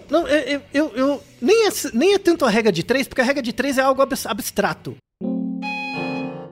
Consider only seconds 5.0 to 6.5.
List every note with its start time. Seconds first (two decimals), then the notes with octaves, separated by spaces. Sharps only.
5.21 F#3 A3 C4
5.63 G#5
5.94 F2 D3 D#3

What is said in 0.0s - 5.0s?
Não, eu, eu, eu, nem, é, nem é tanto a regra de três, porque a regra de três é algo abstrato.